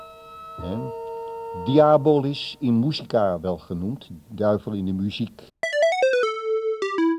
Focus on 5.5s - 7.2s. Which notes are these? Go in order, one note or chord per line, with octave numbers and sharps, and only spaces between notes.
E5
D5
E5
F#5
C5
B4
A4
G4
E4